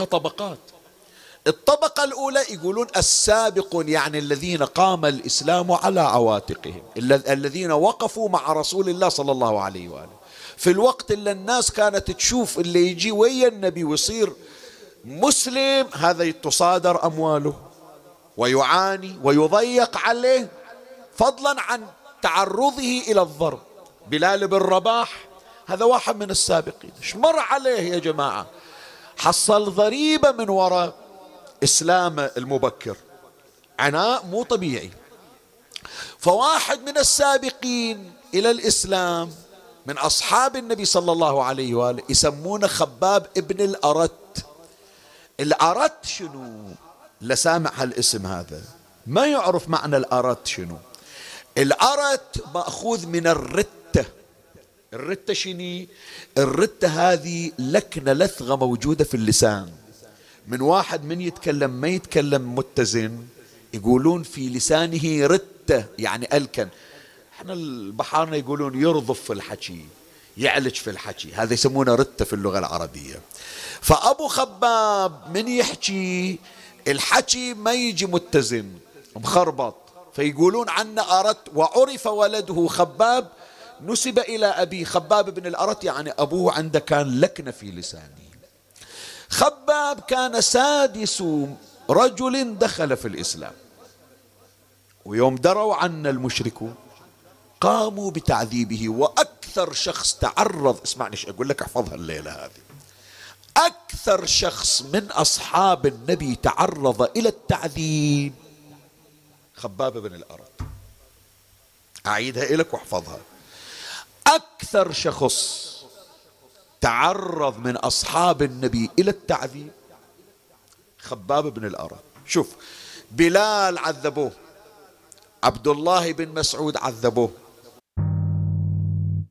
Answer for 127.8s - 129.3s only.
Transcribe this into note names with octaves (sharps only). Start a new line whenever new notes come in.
G2 D#3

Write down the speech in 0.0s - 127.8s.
طبقات. الطبقة الأولى يقولون السابقون يعني الذين قام الإسلام على عواتقهم الذين وقفوا مع رسول الله صلى الله عليه وآله. في الوقت اللي الناس كانت تشوف اللي يجي ويا النبي ويصير مسلم هذا تصادر أمواله ويعاني ويضيق عليه فضلا عن تعرضه إلى الضرب. بلال بن رباح هذا واحد من السابقين. إيش مر عليه يا جماعة؟ حصل ضريبة من وراء إسلام المبكر. عناء مو طبيعي. فواحد من السابقين إلى الإسلام من أصحاب النبي صلى الله عليه وآله يسمونه خباب ابن الأرت. الأرت شنو؟ لسامع هالاسم هذا. ما يعرف معنى الأرت شنو. الأرت مأخوذ من الرتة. الرتة شني الرتة هذه لكنة لثغة موجودة في اللسان. من واحد من يتكلم ما يتكلم متزن يقولون في لسانه رتة يعني ألكن. إحنا البحارنا يقولون يرضف في الحكي يعلج في الحكي. هذا يسمونه رتة في اللغة العربية. فأبو خباب من يحكي الحكي ما يجي متزن مخربط. فيقولون عنا أردت وعرف ولده خباب نسب إلى أبي خباب بن الأرت يعني أبوه عنده كان لكنة في لسانه. خباب كان سادس رجل دخل في الإسلام. ويوم دروا عنا المشركون قاموا بتعذيبه وأكثر شخص تعرض اسمعني أقول لك أحفظها الليلة هذه. أكثر شخص من أصحاب النبي تعرض إلى التعذيب. خباب بن الأرض. أعيدها لك وأحفظها. أكثر شخص تعرض من أصحاب النبي إلى التعذيب. خباب بن الأرض شوف بلال عذبوه عبد الله بن مسعود عذبوه